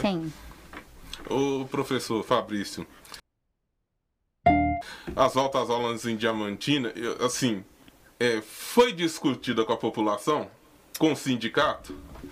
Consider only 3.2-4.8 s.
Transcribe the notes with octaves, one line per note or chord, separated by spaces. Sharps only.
D#1 D4 F5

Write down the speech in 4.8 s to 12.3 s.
as altas aulas em Diamantina, assim, é, foi discutida com a população, com o sindicato?